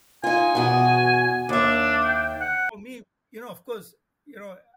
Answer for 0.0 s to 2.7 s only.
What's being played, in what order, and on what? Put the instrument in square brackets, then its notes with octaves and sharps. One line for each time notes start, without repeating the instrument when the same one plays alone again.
[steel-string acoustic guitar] D#4 F4 [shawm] G#5
[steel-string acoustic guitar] E2 B2 F#4
[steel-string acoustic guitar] D#2 E5 [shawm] D4
[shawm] G5
F#5